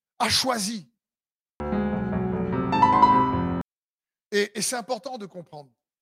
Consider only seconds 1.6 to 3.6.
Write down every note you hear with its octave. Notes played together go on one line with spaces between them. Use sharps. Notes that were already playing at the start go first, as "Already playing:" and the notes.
Already playing: D2
G#3
B1
B1
F1
C3
G#2 A5
B5
G#1 C6
B5
C3
F2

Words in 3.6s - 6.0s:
Et, c'est important de comprendre.